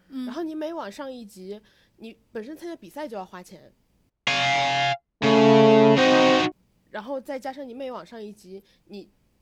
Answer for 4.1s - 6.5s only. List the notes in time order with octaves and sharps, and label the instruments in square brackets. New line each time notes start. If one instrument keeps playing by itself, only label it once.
[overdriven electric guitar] F5 G#5
[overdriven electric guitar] C#3 [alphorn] A3
[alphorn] C4 [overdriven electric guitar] D#4 F#4